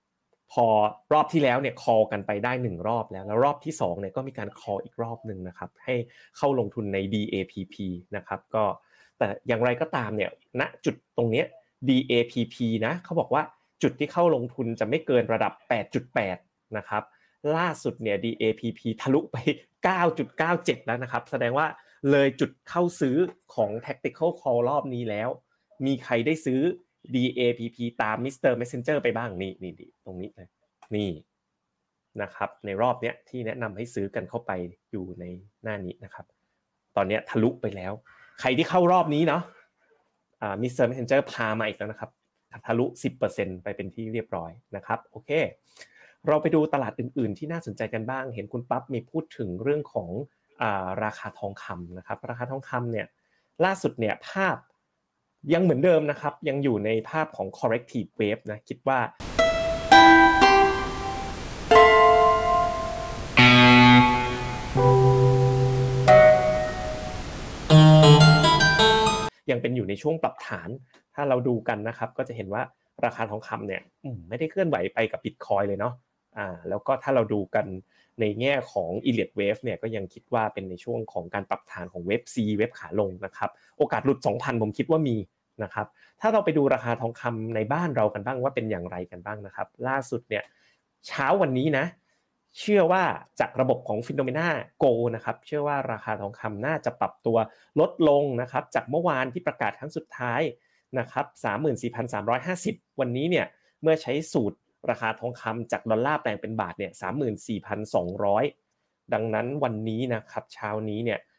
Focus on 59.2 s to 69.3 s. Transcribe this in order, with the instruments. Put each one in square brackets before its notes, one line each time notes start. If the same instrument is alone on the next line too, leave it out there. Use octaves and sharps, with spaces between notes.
[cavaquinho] E5
E4 G5
G4 C6
[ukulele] A4 E5 [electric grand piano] F5 C6
[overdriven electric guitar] B2
[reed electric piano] C3 G4 B4
[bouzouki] F#3 [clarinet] D#5
[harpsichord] D#3
D3
F5
E4
G5
A3
D#6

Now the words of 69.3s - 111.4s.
ยังเป็นอยู่ในช่วงปรับฐานถ้าเราดูกันนะครับ ก็จะเห็นว่าราคาทองคำเนี่ย ไม่ได้เคลื่อนไหวไปกับ Bitcoin เลยเนาะ อ่าแล้วก็ถ้าเราดูกัน ในแง่ของ e l i o t Wave เนี่ยก็ยังคิดว่าเป็นในช่วงของการปรับฐานของเว็บ C เว็บขาลงนะครับโอกาสหลุด 2,000 ผมคิดว่ามี นะครับถ้าเราไปดูราคาทองคำในบ้านเรากันบ้างว่าเป็นอย่างไรกันบ้างนะครับ ล่าสุดเนี่ยเช้าวันนี้นะเชื่อว่าจากระบบของฟิโนเมนาโกนะครับเชื่อว่าราคาทองคำน่าจะปรับตัวลดลงนะครับจากเมื่อวานที่ประกาศครั้งสุดท้ายนะครับ 34,350 วันนี้เนี่ย เมื่อใช้สูตรราคาทองคำจากดอลลาร์แปลงเป็นบาทเนี่ย 34,200ดังนั้นวันนี้นะครับเช้านี้เนี่ย